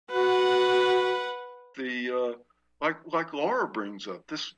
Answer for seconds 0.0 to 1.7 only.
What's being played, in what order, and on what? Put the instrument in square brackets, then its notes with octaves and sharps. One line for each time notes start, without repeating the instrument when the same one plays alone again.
[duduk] F#4 [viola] B4 F#5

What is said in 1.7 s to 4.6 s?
the uh, like like Laura brings up, this